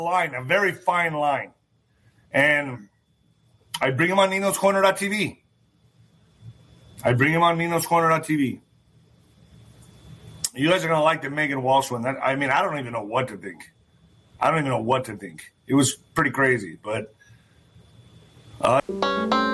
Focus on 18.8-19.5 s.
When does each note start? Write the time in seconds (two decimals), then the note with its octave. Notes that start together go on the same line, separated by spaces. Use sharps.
18.89 G3
19.02 C#4 B4
19.17 A3
19.32 C4 C#4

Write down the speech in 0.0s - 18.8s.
line, a very fine line. And I bring them on Nino'sCorner.tv. I bring them on Nino'sCorner.tv. You guys are gonna like the Megan Walsh one. That, I mean, I don't even know what to think. I don't even know what to think. It was pretty crazy, but uh,